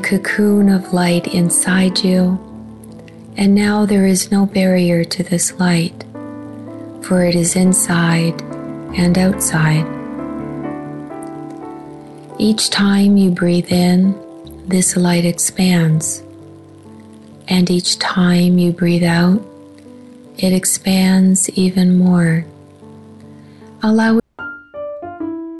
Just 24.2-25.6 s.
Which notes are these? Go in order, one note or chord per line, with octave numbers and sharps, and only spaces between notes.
F6
D5
F4
E4